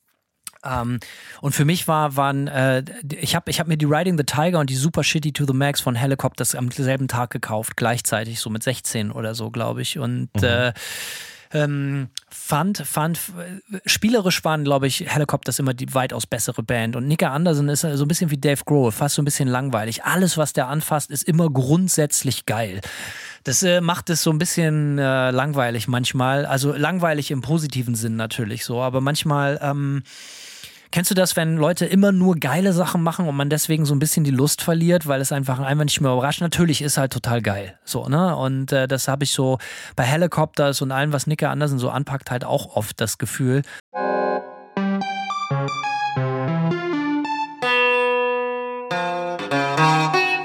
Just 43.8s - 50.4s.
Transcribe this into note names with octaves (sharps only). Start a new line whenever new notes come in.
F2 G3 C5 F#5 G#5
G3
G5
D6
C#3
D6
G#5
C3
E3
F4
D4
A5
B3
F3
G2
C#3
D#3
F#4